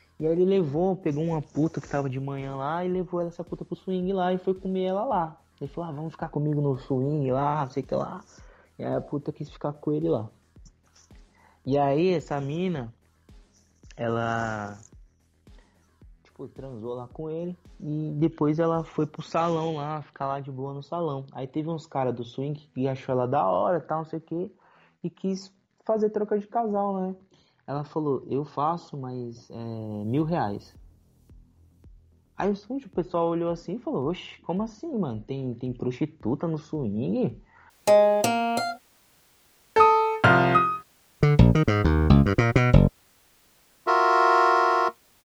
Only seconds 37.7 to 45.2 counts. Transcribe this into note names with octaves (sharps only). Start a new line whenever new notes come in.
G#3
A#3
F5
A4 D#6
C2 F3 F4 F6
D#6
D3
A#1
D#3
G#2
D#2
C#2
G2
A#2
B2
F#1
F4 F#4 A#4 E5